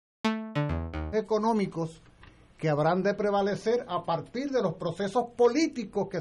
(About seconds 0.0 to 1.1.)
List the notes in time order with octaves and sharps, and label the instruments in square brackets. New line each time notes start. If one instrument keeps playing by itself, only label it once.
[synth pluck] A3
D3
E2
D#2